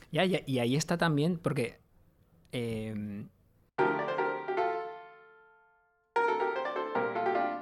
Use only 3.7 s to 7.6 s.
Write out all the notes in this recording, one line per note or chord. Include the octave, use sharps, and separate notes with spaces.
D3 F3 A3 G4 A#4
D5
C5
G4 A#4
G4
F4 A4
A#4
A4
G4 A#4
C5
D5
A4 C5
A#2 G3 A#3 G4 A#4
F4 A4
G4
D4 F4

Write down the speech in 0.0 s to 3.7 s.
Ya, ya, y ahí está también, porque. Eh,